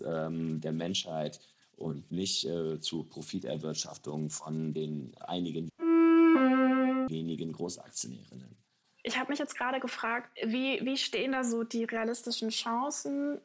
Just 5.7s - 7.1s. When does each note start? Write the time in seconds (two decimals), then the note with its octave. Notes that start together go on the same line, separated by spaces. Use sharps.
5.84 E4
6.35 C4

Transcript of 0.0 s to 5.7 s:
ähm, der Menschheit und nicht zur Profiterwirtschaftung von den einigen